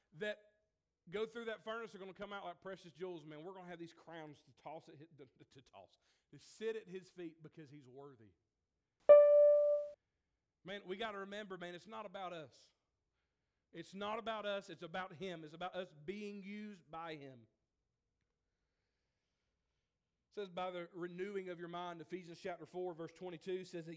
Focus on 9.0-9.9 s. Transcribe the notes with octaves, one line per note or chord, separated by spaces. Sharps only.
D5